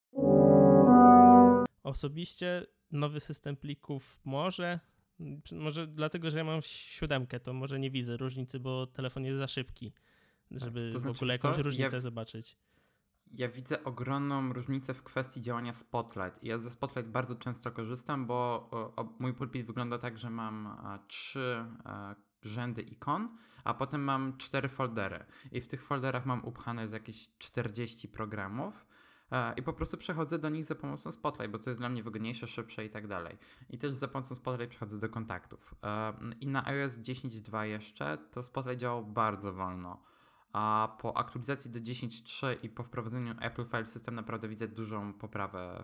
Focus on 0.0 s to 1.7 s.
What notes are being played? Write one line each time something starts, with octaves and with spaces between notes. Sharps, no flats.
E2 D3 G3 B3 C#4
F#2 C#3 G3 B3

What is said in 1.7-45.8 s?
osobiście nowy system plików może może dlatego, że ja mam siódemkę, to może nie widzę różnicy, bo telefon jest za szybki, żeby to znaczy, w ogóle jakąś różnicę ja, zobaczyć. Ja widzę ogromną różnicę w kwestii działania Spotlight. Ja ze Spotlight bardzo często korzystam, bo o, o, mój pulpit wygląda tak, że mam a, trzy a, rzędy ikon, a potem mam cztery foldery. I w tych folderach mam upchane z jakieś 40 programów i po prostu przechodzę do nich za pomocą Spotlight, bo to jest dla mnie wygodniejsze, szybsze i tak dalej. I też za pomocą Spotlight przechodzę do kontaktów. I na iOS 10.2 jeszcze to Spotlight działał bardzo wolno. A po aktualizacji do 10.3 i po wprowadzeniu Apple File System naprawdę widzę dużą poprawę